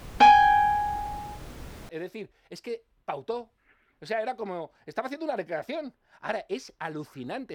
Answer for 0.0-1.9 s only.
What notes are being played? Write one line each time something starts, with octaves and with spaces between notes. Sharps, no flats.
G5 G#5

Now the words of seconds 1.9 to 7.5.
Es decir, es que pautó. O sea, era como. Estaba haciendo una recreación. Ahora, es alucinante.